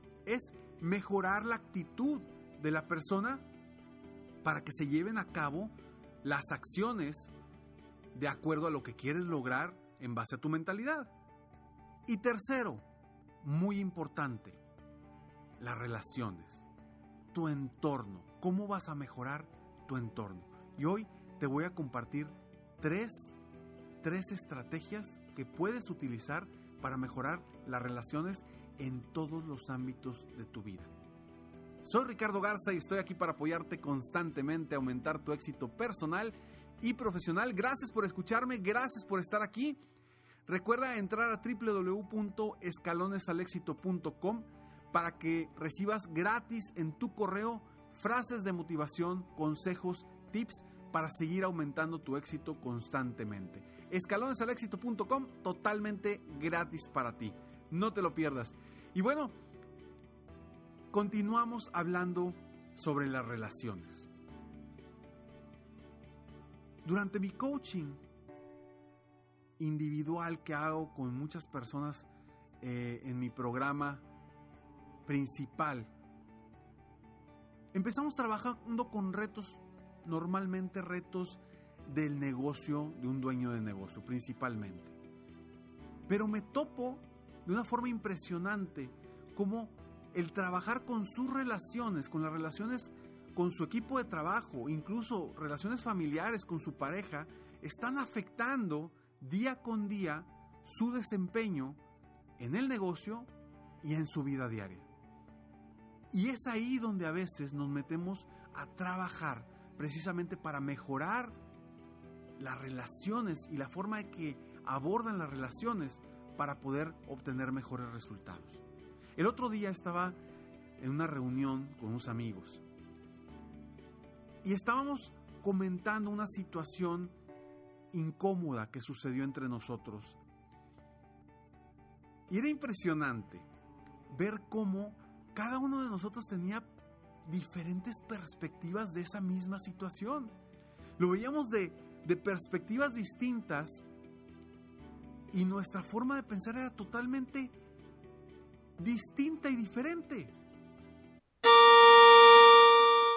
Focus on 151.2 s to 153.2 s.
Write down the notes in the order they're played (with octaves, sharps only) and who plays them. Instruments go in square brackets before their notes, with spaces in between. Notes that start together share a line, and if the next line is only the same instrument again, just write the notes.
[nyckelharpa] A#4 D6